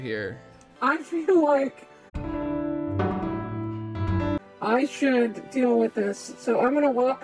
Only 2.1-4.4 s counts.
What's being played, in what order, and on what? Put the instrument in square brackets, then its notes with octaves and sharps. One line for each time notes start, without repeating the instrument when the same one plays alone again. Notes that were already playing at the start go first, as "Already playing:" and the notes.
[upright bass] D3 [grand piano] D4
[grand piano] E4
D4
E4
[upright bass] G2
F#3
E3
[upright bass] A2 [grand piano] E4
[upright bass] F#2 [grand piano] E4
[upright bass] F#2 [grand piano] E4
[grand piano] D4